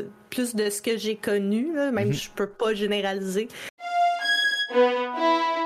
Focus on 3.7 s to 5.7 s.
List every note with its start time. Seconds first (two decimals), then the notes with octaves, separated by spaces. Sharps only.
3.83 F5
4.24 G#6
4.71 B3
5.15 E4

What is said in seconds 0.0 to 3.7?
plus de ce que j'ai connu, là, même mm-hmm. je peux pas généraliser.